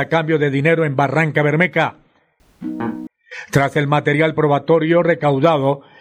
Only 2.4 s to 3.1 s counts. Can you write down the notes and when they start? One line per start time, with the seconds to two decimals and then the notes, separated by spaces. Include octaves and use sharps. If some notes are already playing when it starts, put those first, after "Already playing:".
2.61 F#3 B3 D#4
2.80 A#2